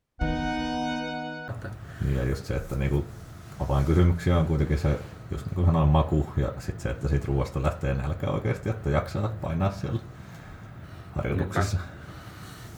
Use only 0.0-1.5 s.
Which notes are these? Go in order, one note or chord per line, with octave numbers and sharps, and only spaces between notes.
D#3 B3 D#4 F#5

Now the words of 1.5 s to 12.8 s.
Että... Niin ja just se, että niin kuin, avainkysymyksiä on kuitenkin se, just niin kuin sanoin, maku ja sitten se, että siitä ruoasta lähtee nälkä oikeasti, että jaksaa painaa siellä harjoituksissa.